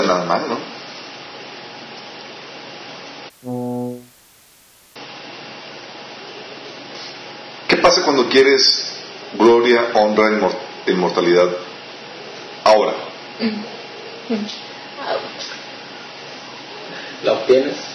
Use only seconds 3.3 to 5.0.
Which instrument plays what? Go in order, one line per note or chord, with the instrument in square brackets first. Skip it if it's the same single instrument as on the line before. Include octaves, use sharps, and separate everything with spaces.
[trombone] B2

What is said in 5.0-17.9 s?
¿Qué pasa cuando quieres gloria, honra, e inmortalidad ahora? La obtienes